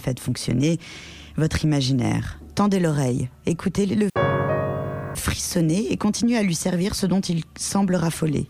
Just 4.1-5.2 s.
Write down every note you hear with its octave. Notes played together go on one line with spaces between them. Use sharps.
G#1 F#2 C#3 C#5
D#5